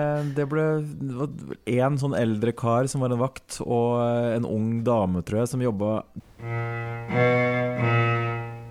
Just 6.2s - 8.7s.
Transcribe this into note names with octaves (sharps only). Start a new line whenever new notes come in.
A#2
B2
A#2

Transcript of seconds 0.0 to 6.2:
det ble én en sånn eldre kar som var en vakt, og en ung dame, tror jeg, som jobba